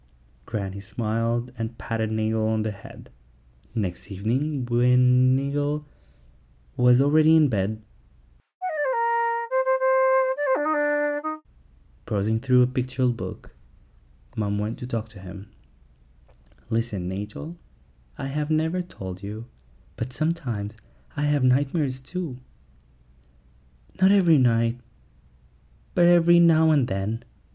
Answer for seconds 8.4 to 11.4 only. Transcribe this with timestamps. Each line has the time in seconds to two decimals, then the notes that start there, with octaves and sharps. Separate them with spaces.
8.62 F#5
8.69 D#5
8.77 D5
8.85 C5
8.93 A#4
9.50 C5
9.65 C5
9.80 C5
10.37 D5
10.47 C5
10.56 D4
10.65 D#4
10.74 D4
11.23 D#4